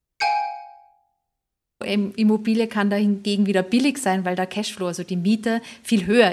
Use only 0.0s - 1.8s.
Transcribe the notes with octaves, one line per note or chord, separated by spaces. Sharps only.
F5 G5 G#5 G6 C#7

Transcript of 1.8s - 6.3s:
Immobilie kann da hingegen wieder billig sein, weil der Cashflow, also die Miete, viel höher